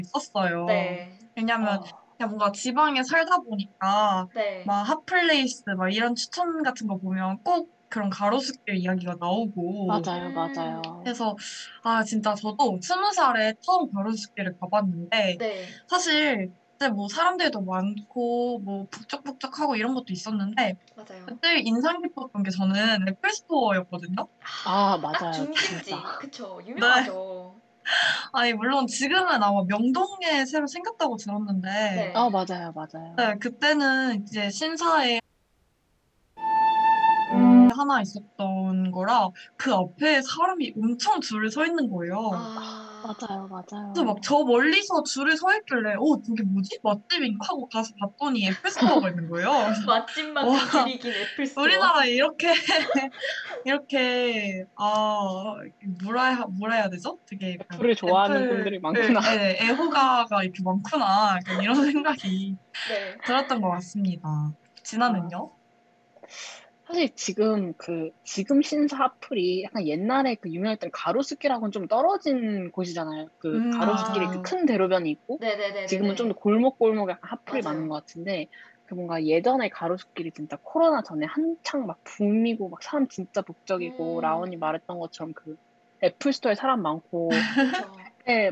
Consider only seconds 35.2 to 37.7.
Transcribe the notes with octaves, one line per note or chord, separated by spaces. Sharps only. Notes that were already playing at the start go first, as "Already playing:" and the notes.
A5
G3 B3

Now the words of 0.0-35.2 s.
있었어요. 네. 왜냐면 어, 그냥 뭔가 지방에 살다 보니까 네. 막 핫플레이스 막 이런 추천 같은 거 보면 꼭 그런 가로수길 이야기가 나오고 맞아요, 음. 맞아요. 그래서 아 진짜 저도 스무 살에 처음 가로수길을 가봤는데 네. 사실 그때 뭐 사람들도 많고 뭐 북적북적하고 이런 것도 있었는데 맞아요. 그때 인상 깊었던 게 저는 애플 스토어였거든요. 아, 딱 맞아요. 중심지. 진짜. 그쵸. 유명하죠. 아니 물론 지금은 아마 명동에 새로 생겼다고 들었는데 네. 아, 맞아요, 맞아요. 네, 그때는 이제 신사에